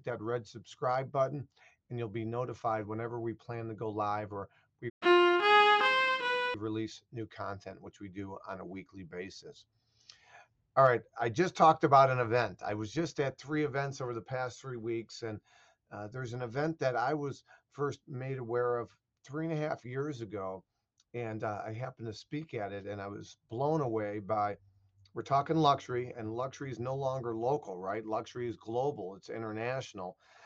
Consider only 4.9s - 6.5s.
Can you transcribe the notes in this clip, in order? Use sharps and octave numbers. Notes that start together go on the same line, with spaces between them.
F4
G#4
C5
B4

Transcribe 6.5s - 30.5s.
release new content, which we do on a weekly basis. All right, I just talked about an event. I was just at three events over the past three weeks, and uh, there's an event that I was first made aware of three and a half years ago, and uh, I happened to speak at it, and I was blown away by. We're talking luxury, and luxury is no longer local, right? Luxury is global; it's international,